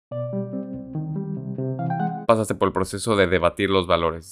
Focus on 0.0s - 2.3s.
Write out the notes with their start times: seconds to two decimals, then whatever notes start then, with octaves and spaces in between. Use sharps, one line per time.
0.11 B2 D5
0.33 G3
0.53 C4
0.74 C2
0.95 D#3
1.16 G3
1.37 C3
1.58 C3
1.79 E3 F5
1.90 G5
2.00 G#3 F#5